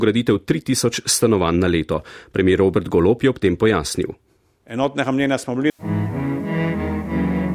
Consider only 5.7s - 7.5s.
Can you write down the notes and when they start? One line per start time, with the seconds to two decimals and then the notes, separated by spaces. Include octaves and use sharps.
5.82 G#2 E3
6.14 E2 C#3 E3
6.45 F#2 E3 G#3
6.77 E2 D#3
7.08 D#2 C#3 E3 F#3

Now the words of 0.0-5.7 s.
graditev 3000 stanovanj na leto. Premijer Robert Golop je ob tem pojasnil. Enotnega mnenja smo bili,